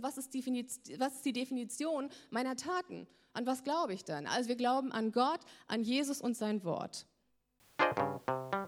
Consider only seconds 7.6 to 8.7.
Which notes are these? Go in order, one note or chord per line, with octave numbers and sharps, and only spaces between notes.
D4 F4 G#4 C5 D5 D#5
G2 C#3
C3
G3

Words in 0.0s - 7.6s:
was ist, was ist die Definition meiner Taten? An was glaube ich dann? Also wir glauben an Gott, an Jesus und sein Wort.